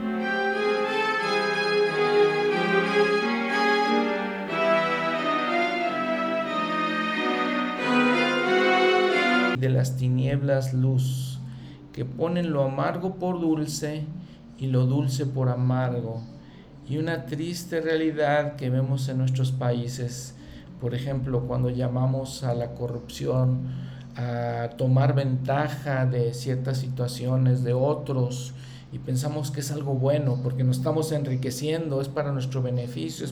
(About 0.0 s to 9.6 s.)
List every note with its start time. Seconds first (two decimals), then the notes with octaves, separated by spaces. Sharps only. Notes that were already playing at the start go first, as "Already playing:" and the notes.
Already playing: F#3 A3 C4
0.21 G4 G5
0.54 D#3 G#3 C4 G#4 G#5
0.86 A4 A5
1.19 E3 G3 C4 G#4 G#5
1.53 G#4 G#5
1.85 D#3 F#3 B3 G#4 G#5
2.51 F3 G#3 C#4 G4 G5
2.84 G#4 G#5
3.17 G3 A#3 C#4
3.50 G#4 G#5
3.84 G3 A#3 D4
4.49 E3 G3 B3 E4 E5
5.15 F#3 B3 D4 D#4 D#5
5.48 F4 F5
5.81 D3 G3 B3 D4 E4 E5
6.47 F3 A3 D4 D#4 D#5
7.13 F#3 B3 D4
7.79 D#3 G#3 B3 C4 B4
8.12 F4 F5
8.45 E3 G#3 C4 F#4 F#5
9.11 F#3 B3 D4 F4 F5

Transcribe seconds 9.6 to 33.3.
de las tinieblas luz, que ponen lo amargo por dulce y lo dulce por amargo, y una triste realidad que vemos en nuestros países, por ejemplo, cuando llamamos a la corrupción, a tomar ventaja de ciertas situaciones de otros y pensamos que es algo bueno porque nos estamos enriqueciendo, es para nuestro beneficio, es